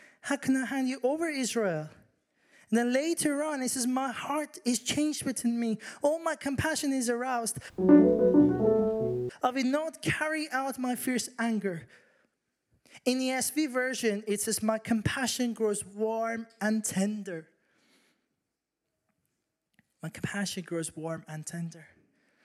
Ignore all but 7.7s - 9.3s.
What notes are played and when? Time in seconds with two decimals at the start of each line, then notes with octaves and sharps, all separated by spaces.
7.78 F#3
7.89 D4
7.98 A3
8.03 B3
8.18 F#3 B3
8.34 D4
8.39 B2
8.49 F#4
8.59 A3 A4
8.79 A3
9.00 B2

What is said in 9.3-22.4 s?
I will not carry out my fierce anger. In the ESV version, it says, My compassion grows warm and tender. My compassion grows warm and tender.